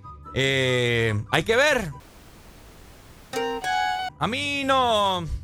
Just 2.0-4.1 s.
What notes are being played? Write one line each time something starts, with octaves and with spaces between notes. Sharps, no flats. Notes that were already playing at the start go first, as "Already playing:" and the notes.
C4 A#4
F#5 G#5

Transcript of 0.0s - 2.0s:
eh, hay que ver.